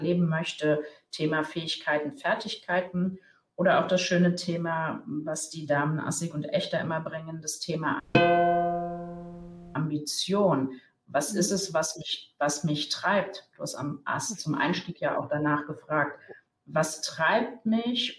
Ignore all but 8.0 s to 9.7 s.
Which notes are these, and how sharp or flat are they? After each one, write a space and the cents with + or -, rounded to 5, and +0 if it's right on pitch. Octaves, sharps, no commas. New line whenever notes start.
F3 -10 C5 -45